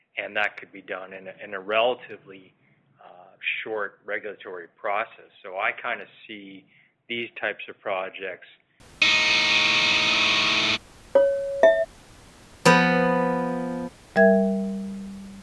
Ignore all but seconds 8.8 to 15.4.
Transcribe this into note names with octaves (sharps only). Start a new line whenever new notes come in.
A2 D#4
C#5
E5
F3 B3
G3 A#4 E5 G#6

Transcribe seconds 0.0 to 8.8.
and that could be done in a, in a relatively uh, short regulatory process. So I kind of see these types of projects